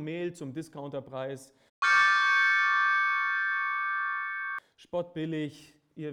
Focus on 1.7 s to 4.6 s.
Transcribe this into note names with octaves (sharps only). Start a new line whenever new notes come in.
C#6 D6 F6 G6 A6 C#7